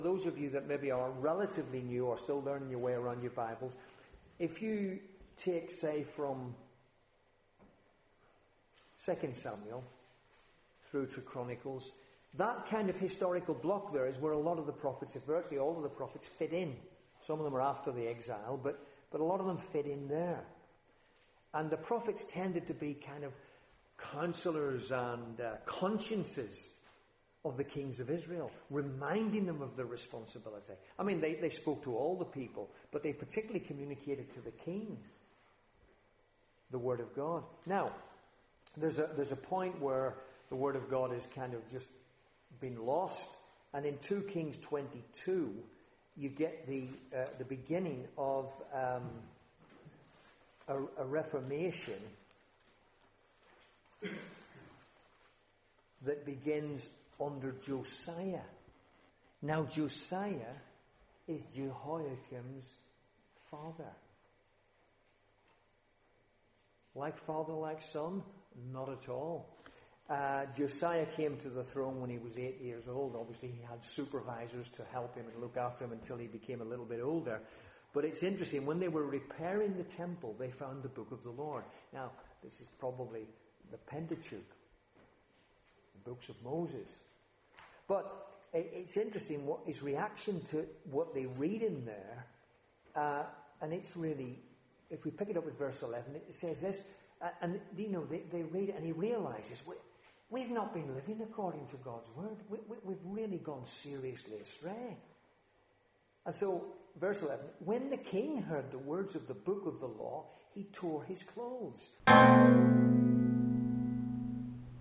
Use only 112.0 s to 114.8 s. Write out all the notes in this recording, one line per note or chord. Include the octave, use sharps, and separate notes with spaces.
B2 A3 B3 C4